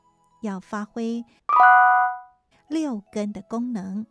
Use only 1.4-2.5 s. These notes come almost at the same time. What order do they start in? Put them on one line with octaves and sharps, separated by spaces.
D6 D#6 B5 F#5 F#6